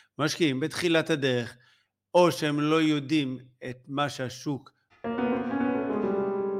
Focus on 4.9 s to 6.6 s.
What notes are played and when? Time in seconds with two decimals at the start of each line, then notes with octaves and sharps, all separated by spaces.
5.04 A#3
5.18 B3
5.32 C4
5.51 C#4
5.60 B3
5.74 A3
5.89 G#3
6.03 G3